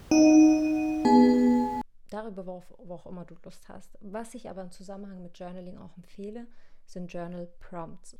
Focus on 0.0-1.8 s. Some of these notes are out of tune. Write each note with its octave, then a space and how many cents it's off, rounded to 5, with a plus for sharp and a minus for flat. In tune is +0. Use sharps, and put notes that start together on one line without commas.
D#4 -5 F#5 +0
B3 +0 G#4 -40 G#5 +45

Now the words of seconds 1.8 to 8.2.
darüber, worauf, wo auch immer du Lust hast. Was ich aber im Zusammenhang mit Journaling auch empfehle, sind Journal Prompts.